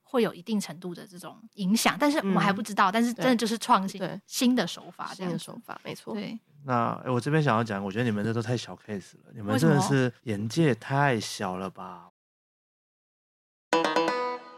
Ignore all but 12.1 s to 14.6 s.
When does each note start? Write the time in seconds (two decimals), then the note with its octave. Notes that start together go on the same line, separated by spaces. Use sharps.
13.73 E3
13.84 D#3
13.96 E3
14.08 B3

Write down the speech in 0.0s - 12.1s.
会有一定程度的这种影响，但是我们还不知道。嗯、但是真的就是创新新的手法，新的手法没错。对，那我这边想要讲，我觉得你们这都太小 case 了，你们真的是眼界太小了吧？